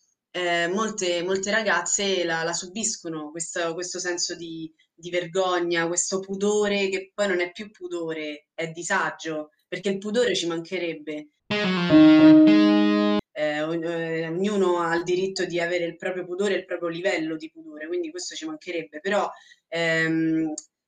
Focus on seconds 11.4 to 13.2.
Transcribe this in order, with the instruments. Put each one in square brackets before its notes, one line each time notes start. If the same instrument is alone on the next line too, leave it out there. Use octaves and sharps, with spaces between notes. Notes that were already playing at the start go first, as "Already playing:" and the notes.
[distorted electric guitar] G#3
F#3
F3
[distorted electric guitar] D#3 [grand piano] D#4
[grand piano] D#4
[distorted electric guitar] G#3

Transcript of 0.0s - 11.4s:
eh, molte, molte, ragazze la, la subiscono, questo, questo senso di, di, vergogna, questo pudore che poi non è più pudore, è disagio, perché il pudore ci mancherebbe.